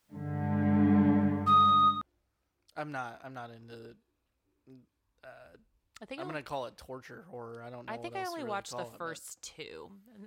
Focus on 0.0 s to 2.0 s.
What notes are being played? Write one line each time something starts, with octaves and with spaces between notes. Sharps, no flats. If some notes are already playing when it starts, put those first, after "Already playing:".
G2 D3 G#3
D#6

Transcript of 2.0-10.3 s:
I'm not. I'm not into. Uh, I think I'm gonna call it torture horror. I don't know. I what think I else only really watched the call it, but first two, and